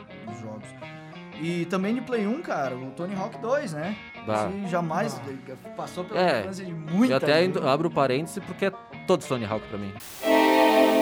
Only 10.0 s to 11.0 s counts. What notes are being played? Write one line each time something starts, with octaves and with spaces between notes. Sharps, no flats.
A3 C4 D#4 G4 E5